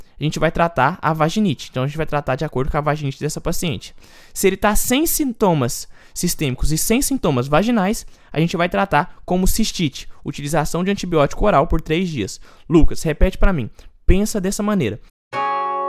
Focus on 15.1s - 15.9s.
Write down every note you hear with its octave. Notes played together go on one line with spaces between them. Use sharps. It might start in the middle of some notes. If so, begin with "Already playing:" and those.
F#3 C#4 G#4